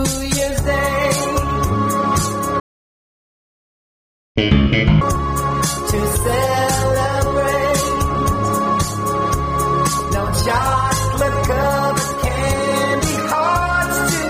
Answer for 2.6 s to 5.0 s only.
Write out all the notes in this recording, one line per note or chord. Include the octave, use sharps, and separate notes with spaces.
G#2
C#2
A2
G#1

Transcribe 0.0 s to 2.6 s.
Year's Day